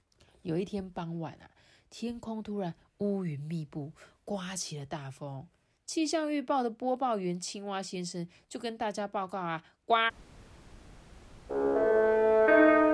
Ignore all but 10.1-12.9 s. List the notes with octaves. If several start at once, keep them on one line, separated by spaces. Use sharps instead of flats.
C#2
A3
D#4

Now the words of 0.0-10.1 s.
有一天傍晚啊，天空突然乌云密布，刮起了大风。气象预报的播报员青蛙先生就跟大家报告啊，呱